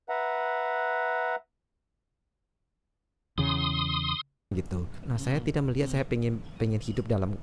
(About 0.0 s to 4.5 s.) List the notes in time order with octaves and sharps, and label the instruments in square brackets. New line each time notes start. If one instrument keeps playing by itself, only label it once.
[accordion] B4 E5 F#5 A#5
[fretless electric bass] E2 C#3 [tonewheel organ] C6 D#6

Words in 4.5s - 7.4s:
gitu. Nah, saya tidak melihat saya pengen pengen hidup dalam